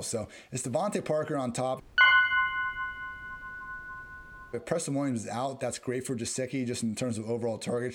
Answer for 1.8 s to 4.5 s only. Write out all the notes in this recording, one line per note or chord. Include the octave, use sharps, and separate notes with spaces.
C6 F#6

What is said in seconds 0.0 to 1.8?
So it's DeVante Parker on top.